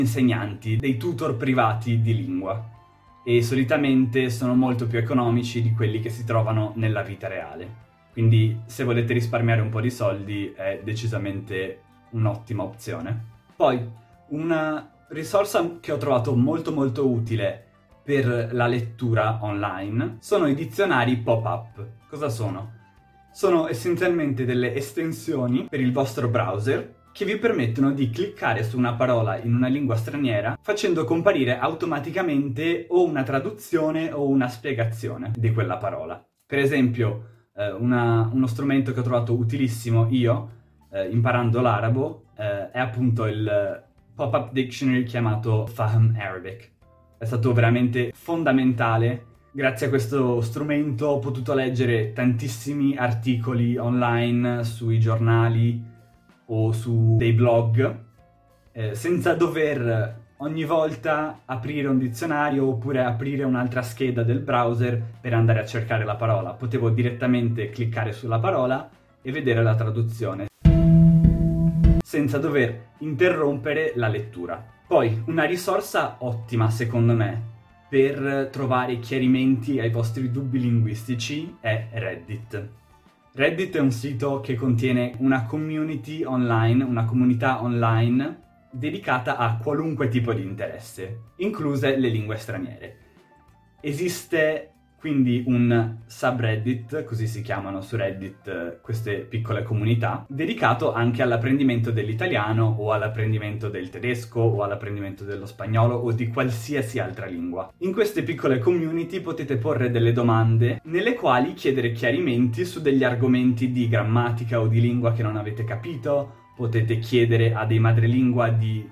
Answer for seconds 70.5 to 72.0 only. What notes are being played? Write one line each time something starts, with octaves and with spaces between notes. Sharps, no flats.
E3
E3
E3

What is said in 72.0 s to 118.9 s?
senza dover interrompere la lettura. Poi, una risorsa ottima secondo me per trovare chiarimenti ai vostri dubbi linguistici è Reddit. Reddit è un sito che contiene una community online, una comunità online dedicata a qualunque tipo di interesse, incluse le lingue straniere. Esiste quindi un subreddit, così si chiamano su Reddit eh, queste piccole comunità, dedicato anche all'apprendimento dell'italiano o all'apprendimento del tedesco o all'apprendimento dello spagnolo o di qualsiasi altra lingua. In queste piccole community potete porre delle domande nelle quali chiedere chiarimenti su degli argomenti di grammatica o di lingua che non avete capito, potete chiedere a dei madrelingua di